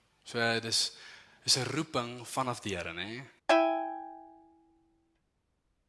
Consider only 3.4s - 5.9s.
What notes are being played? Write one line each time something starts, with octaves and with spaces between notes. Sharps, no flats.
E4 E5 G5 G#5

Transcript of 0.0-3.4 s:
So dis is 'n roeping vanaf die Here, nê?